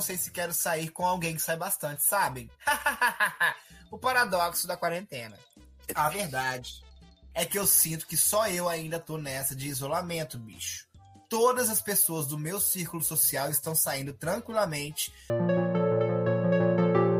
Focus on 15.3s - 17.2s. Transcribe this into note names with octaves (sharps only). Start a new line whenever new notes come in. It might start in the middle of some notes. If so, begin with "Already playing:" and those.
Already playing: A#2 D5
F3
C#5
A#2
F3 A4
A#2
A4
F3
A#2 C#5
F3
C#5
A#2
F3 A4
A#2 G4